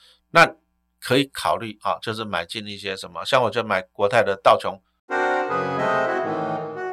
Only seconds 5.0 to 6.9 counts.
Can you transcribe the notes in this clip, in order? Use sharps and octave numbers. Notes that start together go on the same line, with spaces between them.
C4 D4 F#4 A#4 C5
F#2 C#3 G#4 B4
C3 G#3 A3 C4 D#5 E5
C4 E4 F#4
A2 D#3 E3
F#4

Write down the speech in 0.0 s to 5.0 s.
那可以考虑啊，就是买进一些什么，像我就买国泰的道琼